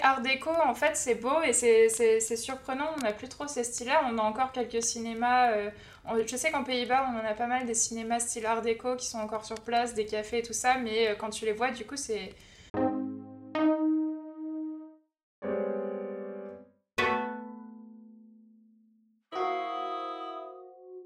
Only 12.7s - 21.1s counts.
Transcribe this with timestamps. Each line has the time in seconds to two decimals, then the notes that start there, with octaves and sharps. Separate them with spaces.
12.74 G#2 C4
13.55 D#4
15.42 G3 G#3 B3 C4 C#5 D5
16.98 A3 B3 F#4 B4
19.33 E4 F#4 A#4 C5 F5 D#6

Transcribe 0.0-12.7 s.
art déco, en fait, c'est beau et c'est surprenant. On n'a plus trop ces styles-là. On a encore quelques cinémas. Euh, je sais qu'en Pays-Bas, on en a pas mal des cinémas style art déco qui sont encore sur place, des cafés et tout ça. Mais euh, quand tu les vois, du coup, c'est